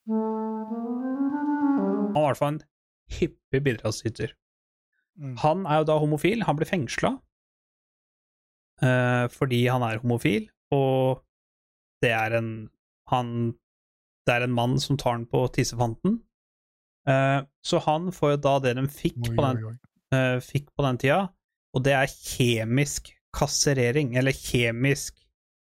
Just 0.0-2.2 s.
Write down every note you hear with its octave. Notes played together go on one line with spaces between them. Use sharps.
A3
A#3
B3
C4
C#4
D4
D4
C#4
G3
G#3